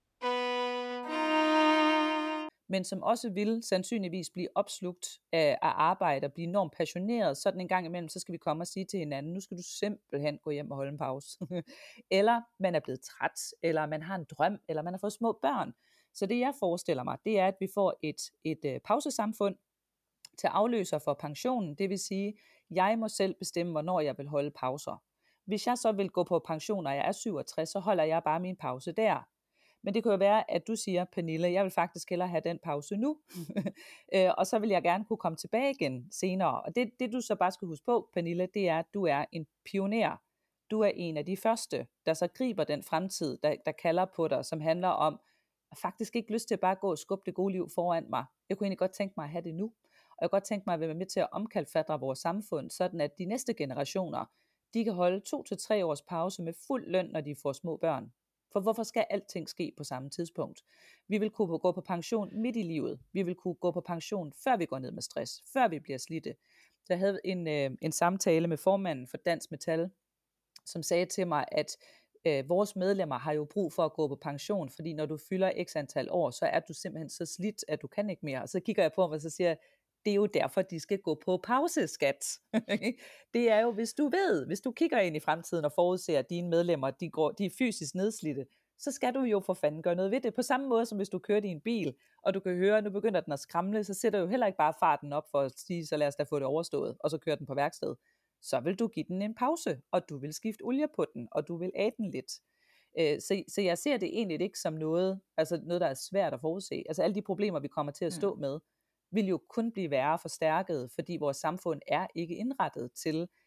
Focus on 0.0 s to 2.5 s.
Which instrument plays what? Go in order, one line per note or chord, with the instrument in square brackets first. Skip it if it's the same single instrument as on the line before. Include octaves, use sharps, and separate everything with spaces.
[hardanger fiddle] B3 B4
[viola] D#4 [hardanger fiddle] F4 A#5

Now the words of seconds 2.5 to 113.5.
men som også vil sandsynligvis blive opslugt af, af arbejde og blive enormt passioneret. Sådan en gang imellem, så skal vi komme og sige til hinanden, nu skal du simpelthen gå hjem og holde en pause. eller man er blevet træt, eller man har en drøm, eller man har fået små børn. Så det jeg forestiller mig, det er, at vi får et, et øh, pausesamfund til afløser for pensionen. Det vil sige, jeg må selv bestemme, hvornår jeg vil holde pauser. Hvis jeg så vil gå på pension, når jeg er 67, så holder jeg bare min pause der. Men det kan jo være, at du siger, Pernille, jeg vil faktisk hellere have den pause nu, øh, og så vil jeg gerne kunne komme tilbage igen senere. Og det, det du så bare skal huske på, Pernille, det er, at du er en pioner. du er en af de første, der så griber den fremtid, der, der kalder på dig, som handler om, faktisk ikke lyst til at bare gå og skubbe det gode liv foran mig. Jeg kunne egentlig godt tænke mig at have det nu. Og jeg kunne godt tænke mig at være med til at omkalfatre vores samfund, sådan at de næste generationer, de kan holde to til tre års pause med fuld løn, når de får små børn. For hvorfor skal alting ske på samme tidspunkt? Vi vil kunne gå på pension midt i livet. Vi vil kunne gå på pension, før vi går ned med stress, før vi bliver slidte. Så jeg havde en, øh, en samtale med formanden for Dansk Metal, som sagde til mig, at øh, vores medlemmer har jo brug for at gå på pension, fordi når du fylder x antal år, så er du simpelthen så slidt, at du kan ikke mere. Og så kigger jeg på ham, og så siger jeg, det er jo derfor, de skal gå på pauseskat. det er jo, hvis du ved, hvis du kigger ind i fremtiden og forudser, at dine medlemmer de går, de er fysisk nedslidte, så skal du jo for fanden gøre noget ved det. På samme måde som hvis du kører en bil, og du kan høre, at nu begynder den at skramle, så sætter du jo heller ikke bare farten op for at sige, så lad os da få det overstået, og så kører den på værksted. Så vil du give den en pause, og du vil skifte olie på den, og du vil æde den lidt. Øh, så, så jeg ser det egentlig ikke som noget, altså noget, der er svært at forudse. Altså alle de problemer, vi kommer til at stå med, vil jo kun blive værre forstærket, fordi vores samfund er ikke indrettet til,